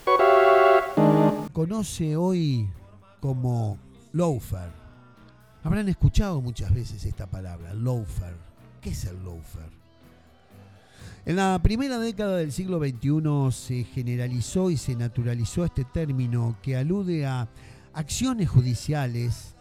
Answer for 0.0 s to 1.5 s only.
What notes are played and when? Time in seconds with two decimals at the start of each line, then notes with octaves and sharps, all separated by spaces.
0.07 F#4 B4 C#5 C#6
0.19 F#4 G4 C#5 E5 F5
0.97 D#3 G#3 D4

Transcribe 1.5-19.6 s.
conoce hoy como loafer. Habrán escuchado muchas veces esta palabra, loafer. ¿Qué es el loafer? En la primera década del siglo XXI se generalizó y se naturalizó este término que alude a acciones judiciales